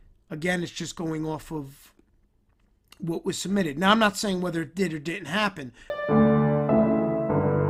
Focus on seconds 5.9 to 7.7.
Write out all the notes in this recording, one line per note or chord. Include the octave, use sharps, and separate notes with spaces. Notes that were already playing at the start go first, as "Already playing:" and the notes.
Already playing: D5
D2 D3
D2 C#3 E3 E5
G1 G2 D3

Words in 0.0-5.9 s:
Again, it's just going off of what was submitted. Now, I'm not saying whether it did or didn't happen,